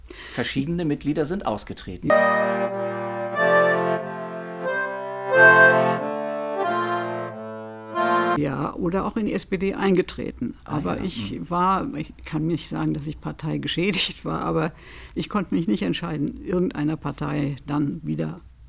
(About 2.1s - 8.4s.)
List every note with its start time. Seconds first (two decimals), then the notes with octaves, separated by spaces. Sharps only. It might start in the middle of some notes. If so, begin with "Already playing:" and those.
Already playing: A#2 G3 D#5
2.69 A#2 G3
3.35 C3 F3 A3 D5
4.00 C3 F3 A3
4.65 C3 G3 C5
5.31 C3 F3 A3 C5
5.97 D3 A3
6.56 G4
6.63 A#2 F3 A3 F4
7.28 A2 A3
7.94 A#2 F3 A3 F4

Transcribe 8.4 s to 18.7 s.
Ja, oder auch in die SPD eingetreten. Ah, aber ja. ich hm. war, ich kann nicht sagen, dass ich parteigeschädigt war, aber ich konnte mich nicht entscheiden, irgendeiner Partei dann wieder